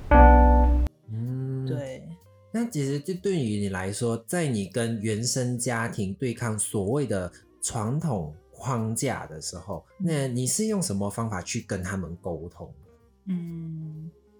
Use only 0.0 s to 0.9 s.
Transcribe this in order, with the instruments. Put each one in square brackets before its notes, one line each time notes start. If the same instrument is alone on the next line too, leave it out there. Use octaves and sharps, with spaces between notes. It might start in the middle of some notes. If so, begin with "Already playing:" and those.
[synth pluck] B1 [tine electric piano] B3 D4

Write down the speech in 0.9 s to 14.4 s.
嗯，。对，那其实就对于你来说，在你跟原生家庭对抗所谓的传统框架的时候，那你是用什么方法去跟他们沟通的？嗯，